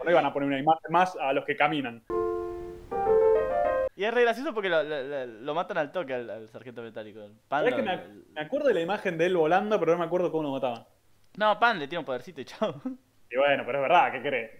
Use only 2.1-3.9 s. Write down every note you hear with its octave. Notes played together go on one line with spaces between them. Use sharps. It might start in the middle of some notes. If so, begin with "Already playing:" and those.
Already playing: F4 A4
G4 A#4
A4 C5
A4 C5
C5 D#5
D5 F5
C5 D#5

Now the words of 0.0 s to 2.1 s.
No iban a poner una imagen más a los que caminan.